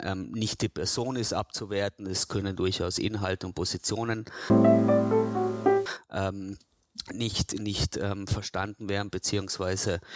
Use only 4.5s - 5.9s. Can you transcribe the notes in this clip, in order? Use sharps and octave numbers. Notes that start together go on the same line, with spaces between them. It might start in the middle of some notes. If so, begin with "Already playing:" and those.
Already playing: A2 G3 C4 E4
E5
D5
A4
F#4
G4